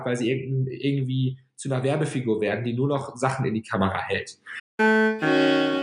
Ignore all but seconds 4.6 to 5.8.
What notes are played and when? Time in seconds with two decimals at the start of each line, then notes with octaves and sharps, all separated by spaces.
4.79 A3
5.22 D#3 C#4 F#4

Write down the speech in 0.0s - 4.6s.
weil sie irgendwie zu einer Werbefigur werden, die nur noch Sachen in die Kamera hält.